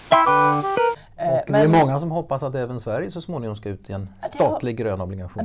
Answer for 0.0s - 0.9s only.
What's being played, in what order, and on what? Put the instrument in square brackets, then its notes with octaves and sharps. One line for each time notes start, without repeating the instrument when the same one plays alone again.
[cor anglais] E4 [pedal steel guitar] E5 G5 C6
[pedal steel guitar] D3 G5 D6 [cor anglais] B4
[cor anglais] G4
[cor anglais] A#4 [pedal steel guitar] B4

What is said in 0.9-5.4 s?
Eh, Och det är många som hoppas att även Sverige så småningom ska ut i en Ja, det har- statlig grön obligation.